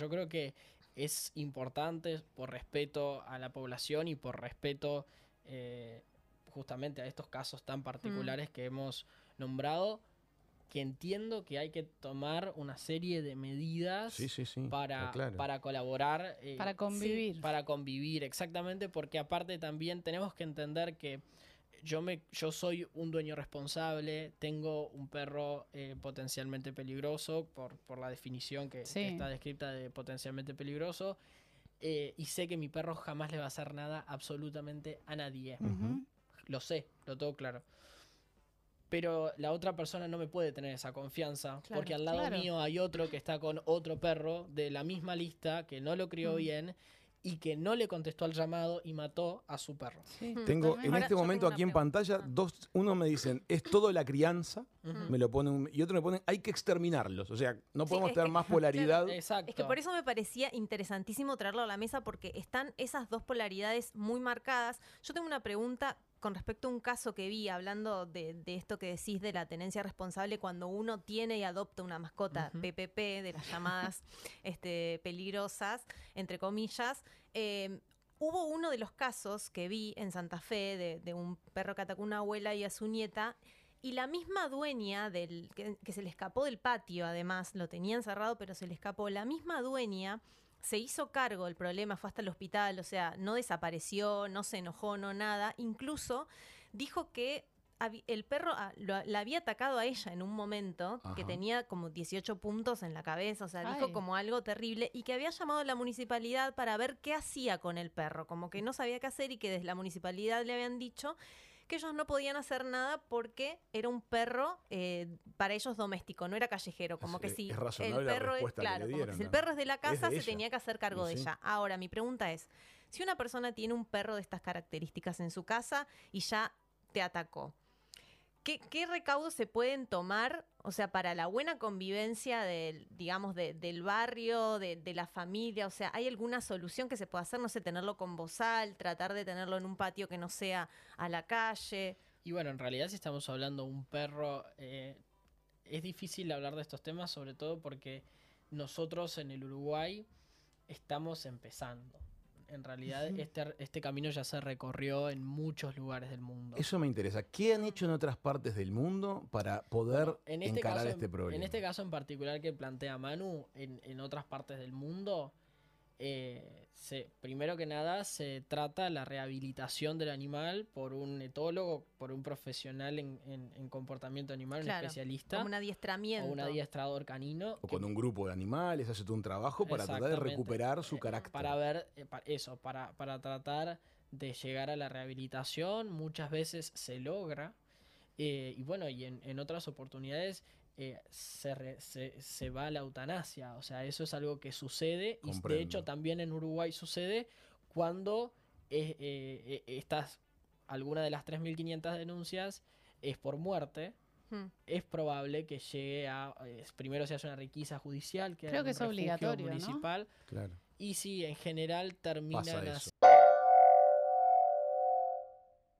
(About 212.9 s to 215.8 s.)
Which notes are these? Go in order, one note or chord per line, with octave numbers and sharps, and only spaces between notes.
C5 D5 F5 F#5